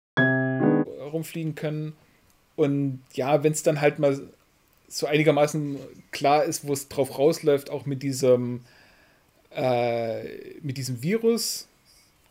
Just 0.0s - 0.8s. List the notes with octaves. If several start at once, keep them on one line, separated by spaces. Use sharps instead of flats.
C3 G#6
D#3 G#3 B3 D4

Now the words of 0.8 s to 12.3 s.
rumfliegen können. Und ja, wenn es dann halt mal so einigermaßen klar ist, wo es drauf rausläuft, auch mit diesem, äh, mit diesem Virus,